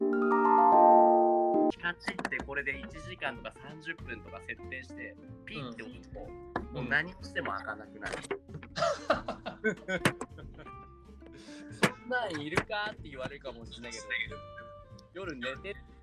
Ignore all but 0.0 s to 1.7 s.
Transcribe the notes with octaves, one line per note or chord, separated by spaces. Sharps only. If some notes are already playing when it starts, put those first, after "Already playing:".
Already playing: A#3 D4 G4
F6
D#6
A#5 D6
A5 C6
F5 A5
A#3 F4 A4 D#5 G5
A#3 D#4 G4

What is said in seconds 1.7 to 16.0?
チカチってこれで1時間とか30分とか設定して、ピッて押すと、もう何をしても開かなくなる。そんなんいるかって言われるかもしれないけど、夜寝て